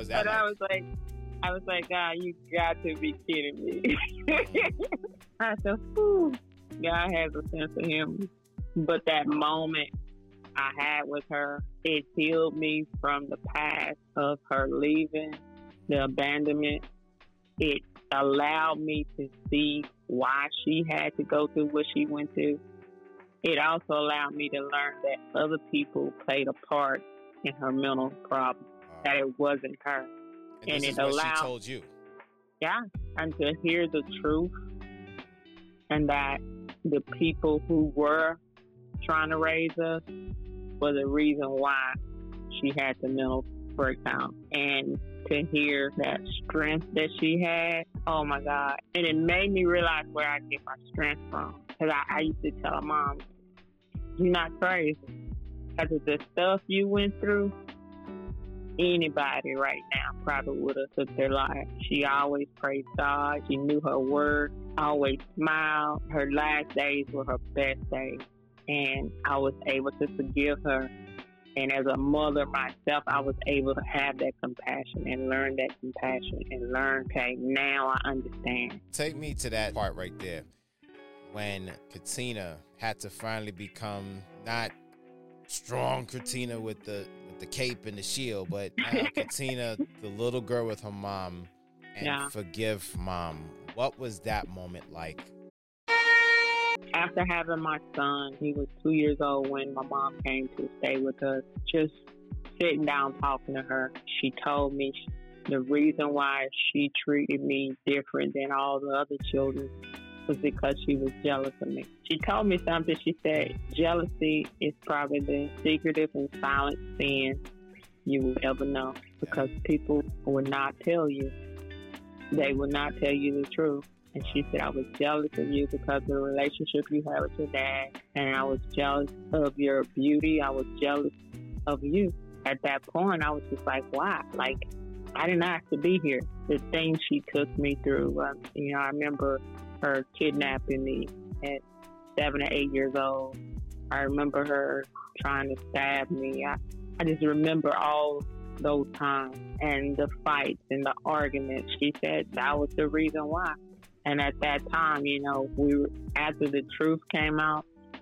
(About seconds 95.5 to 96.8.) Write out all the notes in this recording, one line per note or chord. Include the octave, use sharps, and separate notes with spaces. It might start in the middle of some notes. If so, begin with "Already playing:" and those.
A#4